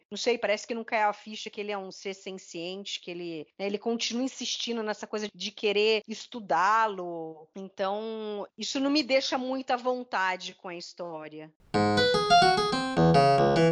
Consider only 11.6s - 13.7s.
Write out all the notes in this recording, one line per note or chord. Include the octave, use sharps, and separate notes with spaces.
G#2
B4
G#4
F5
F#4
G#4
C4
E2
C#3
C#2
E3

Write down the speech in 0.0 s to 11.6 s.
Não sei, parece que não cai a ficha que ele é um ser senciente, que ele, né, ele continua insistindo nessa coisa de querer estudá-lo. Então, isso não me deixa muita vontade com a história.